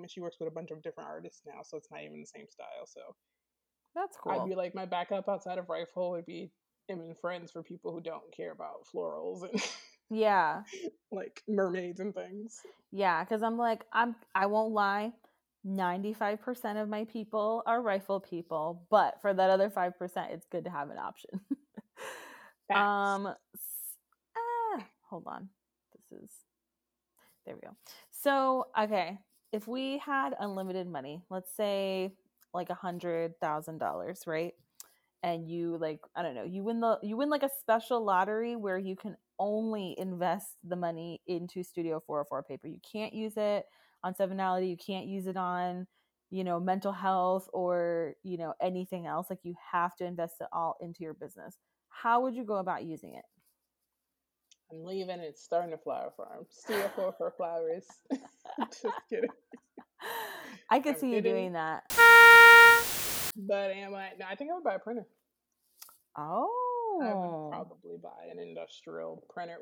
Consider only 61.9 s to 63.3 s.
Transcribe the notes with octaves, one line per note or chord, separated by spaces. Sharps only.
A#4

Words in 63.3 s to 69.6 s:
But am i? No i think i would buy a printer. Oh i would oh. probably buy an industrial printer.